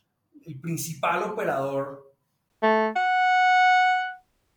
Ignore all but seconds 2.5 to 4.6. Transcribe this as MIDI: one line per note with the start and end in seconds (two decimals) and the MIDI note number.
2.63 2.88 57
2.96 4.16 78